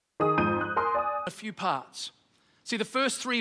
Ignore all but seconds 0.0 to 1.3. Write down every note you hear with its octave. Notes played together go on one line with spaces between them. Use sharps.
D#3 G#4 D#6
F2 G#2 G6 D#7
F#6
A#4 G#5 C6 D#6
D5 G#5 D#6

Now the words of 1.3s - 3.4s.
a few parts. See, the first three